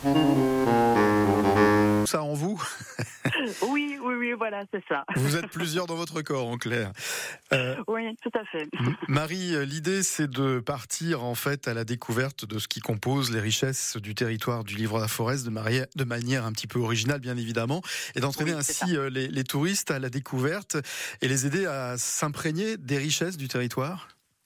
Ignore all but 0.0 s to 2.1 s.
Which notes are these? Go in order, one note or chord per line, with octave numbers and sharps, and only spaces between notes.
C#3
D#3
C#3
C3
A#2
G#2
G2
G#2
G2
G#2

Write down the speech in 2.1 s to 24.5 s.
ça en vous? Oui, oui, oui, voilà, c'est ça. Vous êtes plusieurs dans votre corps, en clair. Euh, Oui, tout à fait. Marie, euh, l'idée c'est de partir en fait à la découverte de ce qui compose les richesses du territoire du livre de la Forez de, manière un petit peu originale bien évidemment et d'entraîner Oui, ainsi euh, les, les touristes à la découverte et les aider à s'imprégner des richesses du territoire?